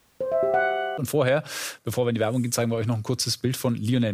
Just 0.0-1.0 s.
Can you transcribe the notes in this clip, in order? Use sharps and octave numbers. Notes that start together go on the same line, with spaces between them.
C5
E5
G4
F#5